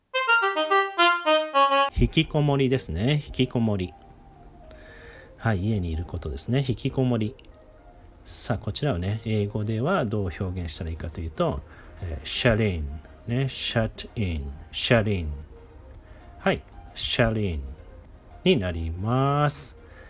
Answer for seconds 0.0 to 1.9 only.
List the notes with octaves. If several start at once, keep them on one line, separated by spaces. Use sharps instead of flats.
C5
A#4
G4
D#4
G4
F4
D#4
C#4
C#4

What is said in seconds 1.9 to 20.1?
引きこもりですね。引きこもり。はい、家にいることですね。引きこもり。さあ、こちらをね、英語ではどう表現したらいいかというと、えー、shut in、ね、shut in、shut in。はい、shut in になります。